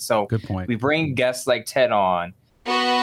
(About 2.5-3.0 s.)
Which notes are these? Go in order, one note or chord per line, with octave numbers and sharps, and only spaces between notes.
B3 F#4 B4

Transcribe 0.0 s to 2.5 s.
So good point. We bring guests like Ted on